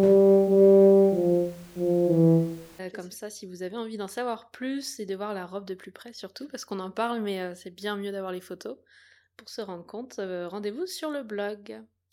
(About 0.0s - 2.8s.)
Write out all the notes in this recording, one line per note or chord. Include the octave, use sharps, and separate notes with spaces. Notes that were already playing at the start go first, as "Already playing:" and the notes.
Already playing: G3
G3
F3
F3
E3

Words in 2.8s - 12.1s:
comme ça, si vous avez envie d'en savoir plus et de voir la robe de plus près, surtout, parce qu'on en parle, mais c'est bien mieux d'avoir les photos. Pour se rendre compte, euh, rendez-vous sur le blog.